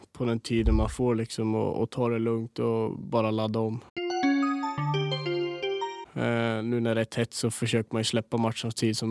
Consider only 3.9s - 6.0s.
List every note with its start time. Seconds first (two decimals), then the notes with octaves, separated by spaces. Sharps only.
3.97 F4
4.10 F#5
4.23 C#4
4.43 D#6
4.63 A5
4.78 D3
4.94 G4
5.12 C5
5.26 F4
5.63 G4
5.81 A#5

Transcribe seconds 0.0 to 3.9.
på den tiden man får liksom och, och ta det lugnt och bara ladda om.